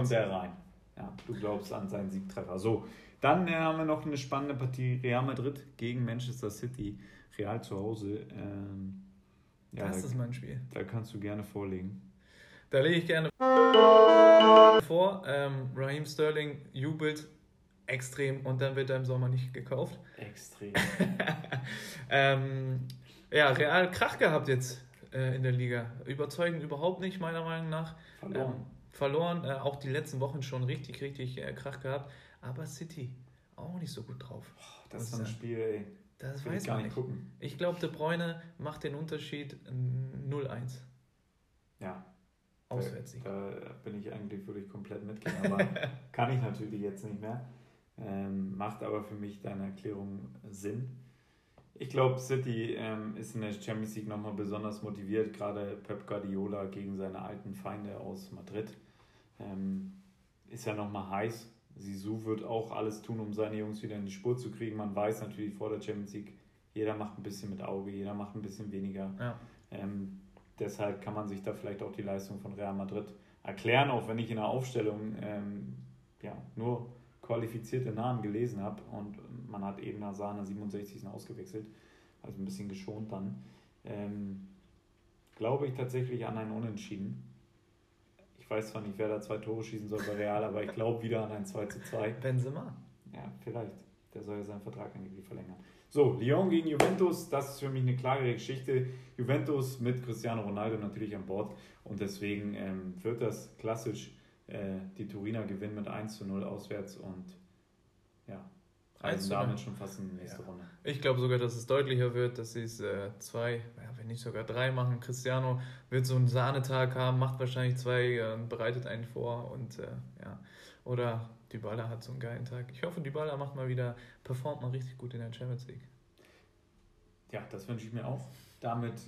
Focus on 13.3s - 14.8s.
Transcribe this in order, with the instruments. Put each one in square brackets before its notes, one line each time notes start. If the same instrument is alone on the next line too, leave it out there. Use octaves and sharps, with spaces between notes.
[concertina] C4
[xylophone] A#4
[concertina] A3 [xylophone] A4
[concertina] E4
[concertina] A3 [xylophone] A4
[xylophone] A4